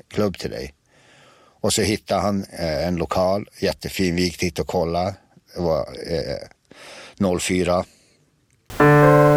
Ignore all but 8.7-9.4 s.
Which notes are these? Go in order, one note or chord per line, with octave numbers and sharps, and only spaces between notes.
D3 D5
C5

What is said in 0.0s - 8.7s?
klubb till dig. Och så hittade han eh, en lokal, jättefin, vi gick dit och kollade. Det var eh, 04.